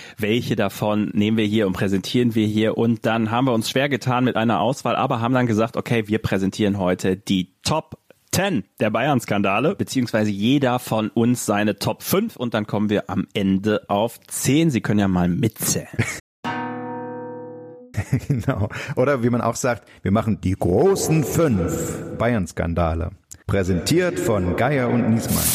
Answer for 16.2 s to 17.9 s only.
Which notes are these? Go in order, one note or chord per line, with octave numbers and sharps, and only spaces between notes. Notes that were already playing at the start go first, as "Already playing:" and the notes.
A#2 D#3 B3 A#5